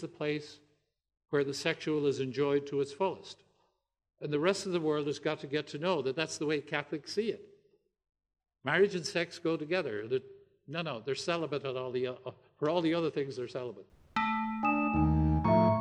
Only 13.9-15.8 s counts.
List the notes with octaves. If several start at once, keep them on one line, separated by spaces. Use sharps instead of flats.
A3
D4 G#5 D#6 E7
D#2 D#4 G#5
A2 F3 E5 A#5 C#6